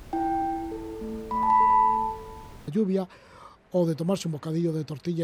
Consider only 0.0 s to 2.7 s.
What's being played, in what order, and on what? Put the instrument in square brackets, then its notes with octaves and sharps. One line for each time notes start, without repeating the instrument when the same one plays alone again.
[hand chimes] E4 G5
E4
A4
A3
A3 B5
A5
B5
A4
A5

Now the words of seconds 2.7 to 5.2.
lluvia o de tomarse un bocadillo de tortilla